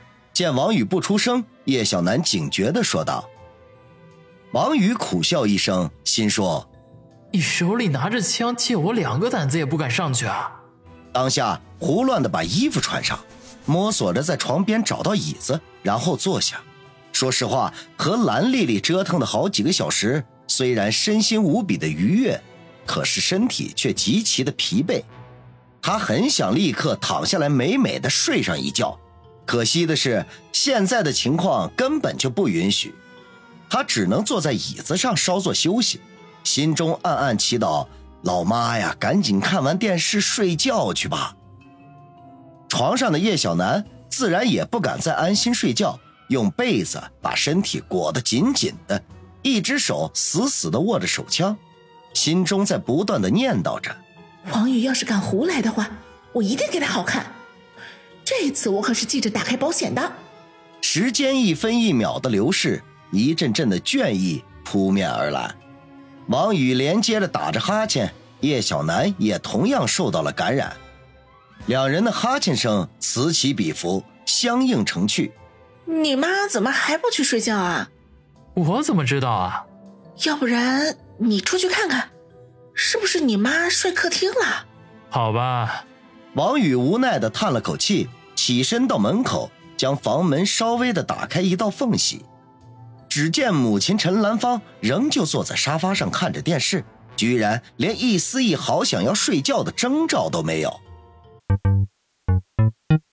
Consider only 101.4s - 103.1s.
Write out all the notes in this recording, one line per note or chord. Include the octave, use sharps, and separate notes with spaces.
G2
G2
F#2
A2
D#3